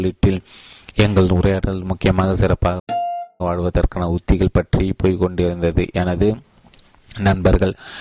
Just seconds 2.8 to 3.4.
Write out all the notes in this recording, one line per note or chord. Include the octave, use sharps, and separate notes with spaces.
F5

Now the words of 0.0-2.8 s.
லிட்டில். எங்கள் உரையாடல் முக்கியமாக சிறப்பாக